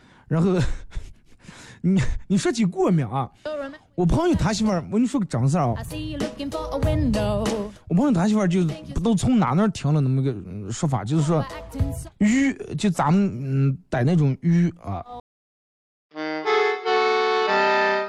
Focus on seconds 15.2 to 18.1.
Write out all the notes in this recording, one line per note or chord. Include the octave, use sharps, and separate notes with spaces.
D#3
F#4 G#4 A4
F#4 A4
G3 D#5 A5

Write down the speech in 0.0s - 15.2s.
然后你你说起过敏啊.我朋友他媳妇儿，我跟你说个正事儿啊.我朋友他媳妇儿就不知道从哪那儿听了那么个嗯说法，就是说鱼就咱们嗯逮那种鱼啊，